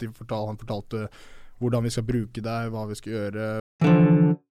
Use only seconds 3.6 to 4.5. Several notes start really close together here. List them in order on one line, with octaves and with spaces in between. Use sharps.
E3 D3 F3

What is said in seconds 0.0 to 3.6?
De fortal, han fortalte hvordan vi skal bruke deg, hva vi skal gjøre,